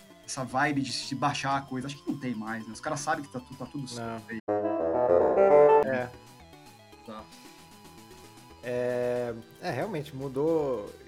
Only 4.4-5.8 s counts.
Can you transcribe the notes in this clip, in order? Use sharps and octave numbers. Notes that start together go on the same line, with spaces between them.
G#2
E4
E2
B2
F2
C2
G3
D3
A4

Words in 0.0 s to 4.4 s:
essa vibe de se baixar a coisa. Acho que não tem mais, né? Os caras sabem que tá, tá tudo certo aí.